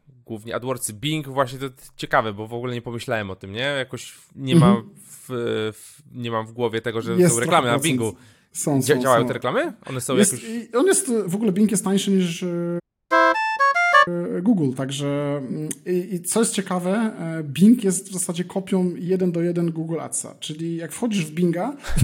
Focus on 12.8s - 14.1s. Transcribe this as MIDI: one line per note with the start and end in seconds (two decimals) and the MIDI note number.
13.12 13.32 64
13.12 13.32 72
13.35 13.56 81
13.60 13.71 73
13.75 13.92 77
13.93 14.02 73
13.93 14.02 74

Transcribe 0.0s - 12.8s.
głównie AdWordsy, Bing, właśnie to ciekawe, bo w ogóle nie pomyślałem o tym, nie? Jakoś nie mam mhm. w, w, nie mam w głowie tego, że Jest są reklamy na Bingu. Są, są, działają są. te reklamy? One są jest, jakoś... On jest, w ogóle Bing jest tańszy niż e,